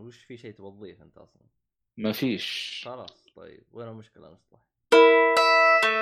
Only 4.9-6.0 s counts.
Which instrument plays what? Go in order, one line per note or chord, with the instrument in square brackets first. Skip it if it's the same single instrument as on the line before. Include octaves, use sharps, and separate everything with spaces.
[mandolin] E4 [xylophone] A#4
[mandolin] E5
A3